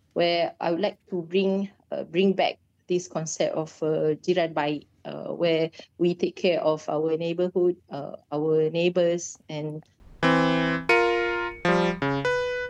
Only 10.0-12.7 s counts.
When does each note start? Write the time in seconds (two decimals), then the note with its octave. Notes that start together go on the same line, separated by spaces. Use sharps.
10.23 E3 C4
10.89 F4 A#4 C#7 D#7
11.65 F3 G3
12.02 C#3
12.25 B4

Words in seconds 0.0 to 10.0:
where I would like to bring uh, bring back this concept of uh, jiran uh, where we take care of our neighborhood, our neighbors, and